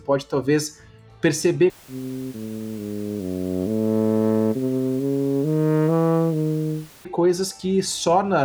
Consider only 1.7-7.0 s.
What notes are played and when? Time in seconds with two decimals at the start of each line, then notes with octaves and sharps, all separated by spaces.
1.89 C3
2.34 A2
2.78 G#2
3.22 F#2
3.67 A2
4.55 C3
5.00 C#3
5.44 D#3
5.88 E3
6.33 D#3